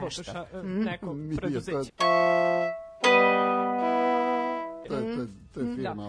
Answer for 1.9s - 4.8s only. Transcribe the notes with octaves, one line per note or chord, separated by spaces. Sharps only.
F3 E5 C#6
G3 B3 B4 D#5
E4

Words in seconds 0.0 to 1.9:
Botoša, e, neko Nije, to, preduzeće.